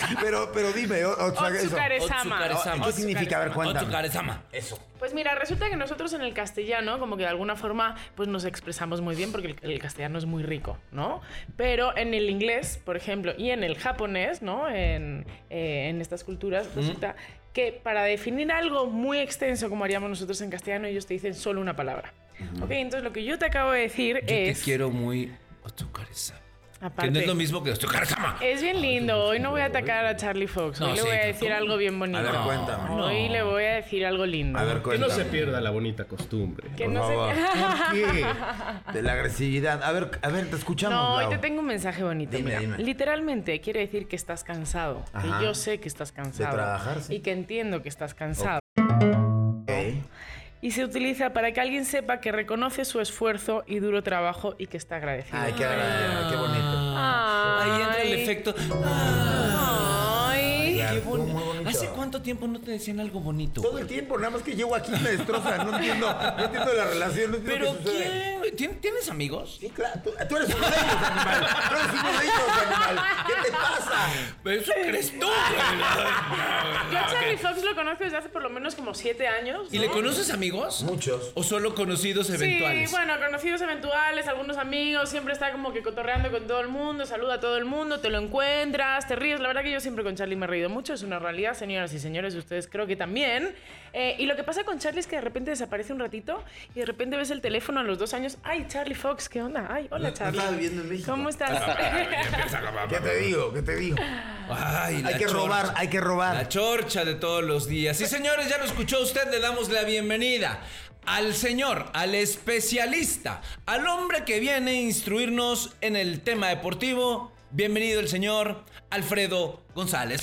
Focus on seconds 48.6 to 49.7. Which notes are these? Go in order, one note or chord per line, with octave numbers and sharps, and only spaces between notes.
A3
A#2
G#3
A2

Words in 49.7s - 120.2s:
Ok. Y se utiliza para que alguien sepa que reconoce su esfuerzo y duro trabajo y que está agradecido. Ay, qué, agradable, qué bonito. Ahí entra el efecto. Ay. Qué bonito. ¿Hace cuánto tiempo no te decían algo bonito? Todo el tiempo, nada más que llego aquí y me destrozan. No entiendo, no entiendo la relación, no entiendo ¿Pero qué sucede. quién? ¿Tien- ¿Tienes amigos? Sí, claro. Tú, tú eres uno de ellos, animal. Tú eres uno de ellos, animal. ¿Qué te pasa? Pero eso crees tú. Yo a Charlie Fox lo conozco desde hace por lo menos como siete años. ¿Y le conoces amigos? Muchos. ¿O solo conocidos eventuales? Sí, bueno, conocidos eventuales, algunos amigos, siempre está como que cotorreando con todo el mundo, saluda a todo el mundo, te lo encuentras, te ríes. La verdad que yo siempre con Charlie me he reído mucho, es una realidad, señoras y señores, ustedes creo que también. Eh, y lo que pasa con Charlie es que de repente desaparece un ratito y de repente ves el teléfono a los dos años. Ay, Charlie Fox, ¿qué onda? Ay, hola no Charlie. estaba viviendo en México. ¿Cómo estás? ¿Qué te digo? ¿Qué te digo? Ay, la Hay que chorcha. robar, hay que La robar. chorcha de todos los días. Sí, señores, ya lo escuchó usted, le damos la bienvenida al señor, al especialista, al hombre que viene a instruirnos en el tema deportivo. Bienvenido el señor Alfredo González.